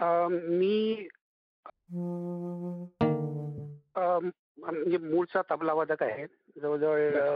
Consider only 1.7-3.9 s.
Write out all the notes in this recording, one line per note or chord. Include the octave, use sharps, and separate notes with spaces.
F3
D3 D#3 A#3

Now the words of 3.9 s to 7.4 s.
म्हणजे मूळचा तबला वादक आहे. जवळजवळ